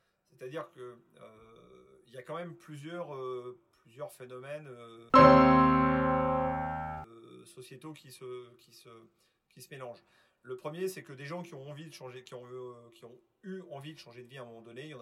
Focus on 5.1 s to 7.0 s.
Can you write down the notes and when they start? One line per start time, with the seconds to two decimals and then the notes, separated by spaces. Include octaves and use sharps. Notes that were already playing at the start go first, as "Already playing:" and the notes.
5.14 D#2 C4 C#5 C6 E6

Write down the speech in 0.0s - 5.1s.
C'est-à-dire que euh, il y a quand même plusieurs, euh, plusieurs phénomènes